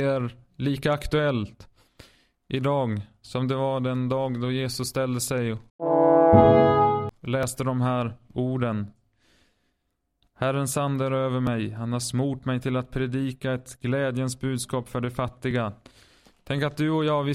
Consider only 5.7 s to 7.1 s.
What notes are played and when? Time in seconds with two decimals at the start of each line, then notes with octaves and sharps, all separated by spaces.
5.82 D3 E3
6.33 G#2 C#3 A#3 G#4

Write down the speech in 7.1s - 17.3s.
läste de här orden. Herrens ande är över mig, han har smort mig till att predika ett glädjens budskap för de fattiga. Tänk att du och jag, vi